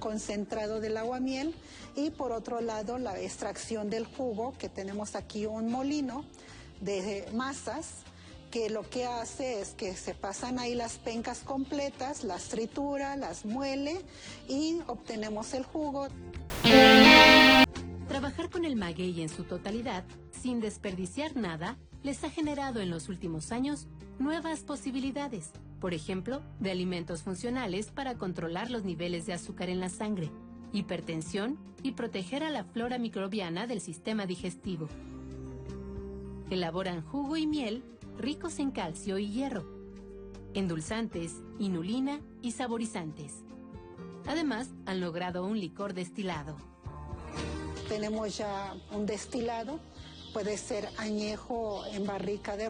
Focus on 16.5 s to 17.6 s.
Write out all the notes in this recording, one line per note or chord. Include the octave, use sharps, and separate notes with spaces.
A#3
A3 C4
C4 D#4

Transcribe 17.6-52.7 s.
Trabajar con el maguey en su totalidad, sin desperdiciar nada, les ha generado en los últimos años nuevas posibilidades por ejemplo, de alimentos funcionales para controlar los niveles de azúcar en la sangre, hipertensión y proteger a la flora microbiana del sistema digestivo. Elaboran jugo y miel ricos en calcio y hierro, endulzantes, inulina y saborizantes. Además, han logrado un licor destilado. Tenemos ya un destilado Puede ser añejo en barrica de